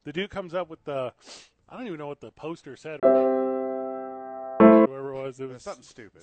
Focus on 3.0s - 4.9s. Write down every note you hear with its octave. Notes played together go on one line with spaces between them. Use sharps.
C4 G4 E5
A3 E4 C5 E5